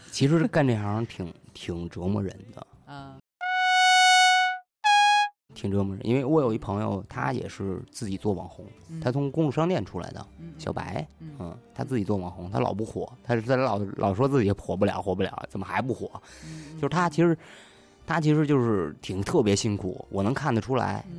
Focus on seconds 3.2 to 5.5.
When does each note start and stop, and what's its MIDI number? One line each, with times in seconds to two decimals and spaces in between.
3.42 4.57 78
4.85 5.23 80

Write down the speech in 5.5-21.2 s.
挺折磨人。因为我有一朋友，他也是自己做网红，嗯。他从公路商店出来的，嗯小白，嗯。嗯，他自己做网红，他老不火，他他老老说自己火不了，火不了，怎么还不火？嗯就是他其实他其实就是挺特别辛苦，我能看得出来，嗯。